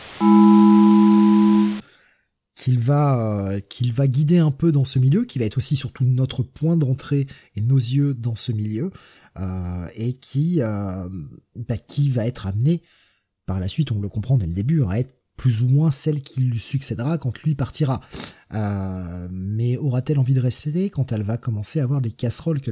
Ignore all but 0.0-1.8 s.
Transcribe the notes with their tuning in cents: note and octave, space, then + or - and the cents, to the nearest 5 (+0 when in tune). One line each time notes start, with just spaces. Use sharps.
G#3 +0 E4 +0 B5 +10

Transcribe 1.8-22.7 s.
qu'il va euh, qu'il va guider un peu dans ce milieu, qui va être aussi surtout notre point d'entrée et nos yeux dans ce milieu, euh, et qui euh, bah, qui va être amené par la suite, on le comprend dès le début, à être plus ou moins celle qui lui succédera quand lui partira. Euh, mais aura-t-elle envie de rester quand elle va commencer à avoir les casseroles que